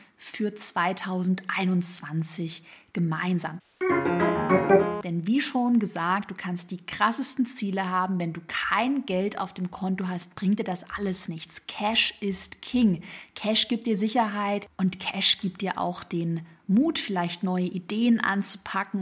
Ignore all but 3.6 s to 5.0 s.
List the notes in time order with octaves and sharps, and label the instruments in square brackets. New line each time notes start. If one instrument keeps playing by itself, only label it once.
[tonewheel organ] F#4
[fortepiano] C#3 [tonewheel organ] F4
[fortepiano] F3
[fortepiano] G#3 [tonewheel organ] E4
[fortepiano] D#2
[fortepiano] C#3 [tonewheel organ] F#3 F#4
[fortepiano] F3
[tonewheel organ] G3 G4
[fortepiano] G#3